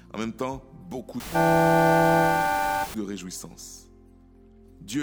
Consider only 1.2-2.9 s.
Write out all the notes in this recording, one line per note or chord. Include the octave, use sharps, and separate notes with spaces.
E3 D4 G5